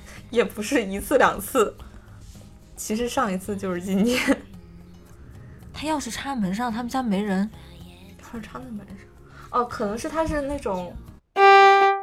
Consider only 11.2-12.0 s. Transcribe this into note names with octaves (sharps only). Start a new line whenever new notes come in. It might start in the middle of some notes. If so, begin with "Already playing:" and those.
G4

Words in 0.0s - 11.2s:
也不是一次两次，其实上一次就是今年。他钥匙插门上，他们家没人，钥匙插在门上。哦，可能是他是那种，